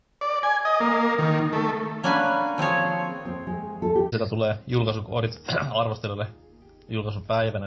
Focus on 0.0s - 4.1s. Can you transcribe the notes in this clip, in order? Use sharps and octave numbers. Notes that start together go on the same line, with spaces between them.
D5
G#5
D#5
A#3
D#3
A3
A#3 C#4 D4 F#4 B4 G#5
F3 C4 G#4 C#5
C4
G#3
A4
G4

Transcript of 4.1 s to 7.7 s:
sitä tulee julkaisukoodit arvostelijoille julkaisupäivänä,